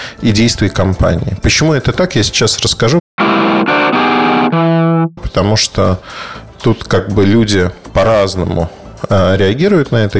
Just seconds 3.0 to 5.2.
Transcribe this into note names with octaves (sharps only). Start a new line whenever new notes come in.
F#3 G#3 A#3 C4 E4 G4
D4 F#4 A#4 C5 D5
B3 D#4 G4 G#4
E3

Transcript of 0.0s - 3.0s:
и действий компании. Почему это так, я сейчас расскажу,